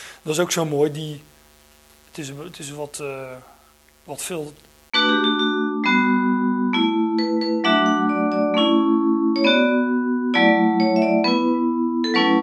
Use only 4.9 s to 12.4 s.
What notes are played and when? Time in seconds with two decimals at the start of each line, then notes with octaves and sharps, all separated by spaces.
4.94 A3 D4 F#4 B4
5.09 G4
5.24 F#4
5.39 F#4
5.84 G3 B3 F#4
6.73 A3 E4
7.18 B4
7.41 B4
7.64 F#3 A3 D4 F#4 E5
7.86 F#5
8.09 D5
8.32 D5
8.54 A3 C#4 E4
9.36 C#5
9.44 B3 F#4 D5
10.34 F#3 A3 E4 D5
10.80 C#5
10.96 E5
11.02 D5
11.24 B3 E4 B4
12.04 A4
12.14 F#3 A3 C#4 E4 B4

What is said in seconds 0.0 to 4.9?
dat is ook zo mooi. Die, het is, het is wat, wat veel